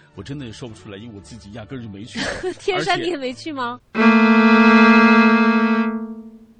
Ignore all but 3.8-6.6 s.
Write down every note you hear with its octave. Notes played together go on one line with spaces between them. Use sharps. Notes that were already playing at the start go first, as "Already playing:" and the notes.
A3 A#3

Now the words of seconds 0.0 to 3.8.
我真的也说不出来，因为我自己压根儿就没去。天山你也没去吗？